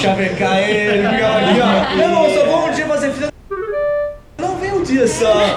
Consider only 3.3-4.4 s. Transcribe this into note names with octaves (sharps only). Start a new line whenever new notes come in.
G4
F#4
A4
G#4
D5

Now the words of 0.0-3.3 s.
chavecar ele, ficava aqui, ó. Não, só vou um dia fazer fila.